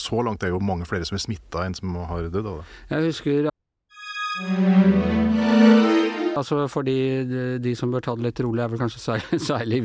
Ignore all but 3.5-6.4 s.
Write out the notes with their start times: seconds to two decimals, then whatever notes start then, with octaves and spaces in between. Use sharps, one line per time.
3.88 D#6 G#6
4.34 F#3 G3
4.79 E2 A3 B3
5.27 A3 B3 A4 A#4 D5 F#6
5.69 E4 A4 G5 A#5 C6 D#6
6.01 D#4 F4